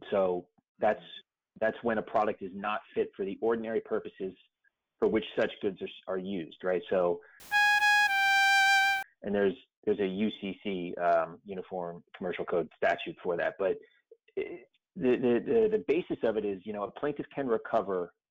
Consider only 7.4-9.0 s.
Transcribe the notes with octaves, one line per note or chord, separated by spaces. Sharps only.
G#5
G#5
G5